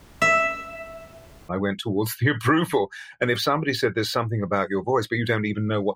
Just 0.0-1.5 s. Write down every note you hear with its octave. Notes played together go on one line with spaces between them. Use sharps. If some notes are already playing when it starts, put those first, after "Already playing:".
E5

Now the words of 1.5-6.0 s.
I went towards the approval. And if somebody said there's something about your voice, but you don't even know what